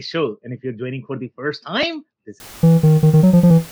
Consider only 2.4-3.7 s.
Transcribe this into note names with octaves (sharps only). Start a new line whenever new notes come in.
E3
D#3
D#3
D#3
F#3
F3
F3
E3